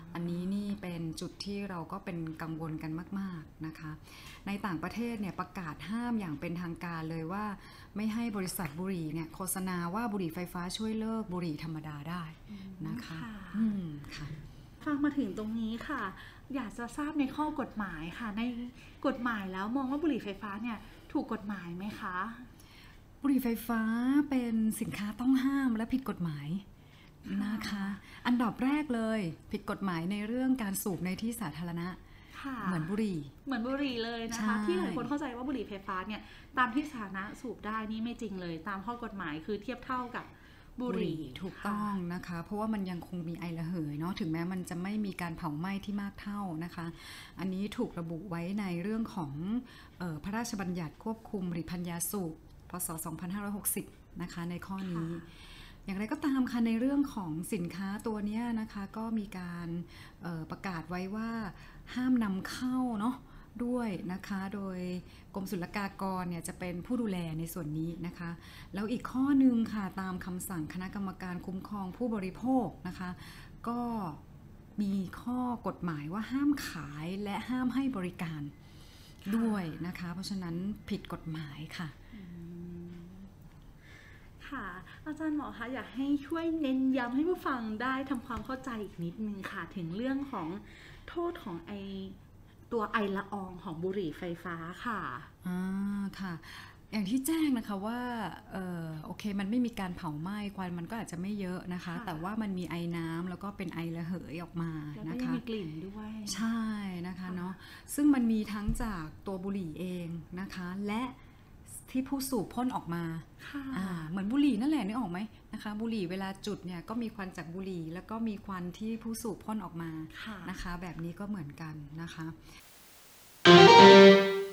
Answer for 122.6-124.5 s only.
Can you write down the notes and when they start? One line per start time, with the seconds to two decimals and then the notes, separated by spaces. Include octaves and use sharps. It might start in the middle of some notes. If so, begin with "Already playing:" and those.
123.47 F3
123.57 G4
123.68 A#4
123.79 G3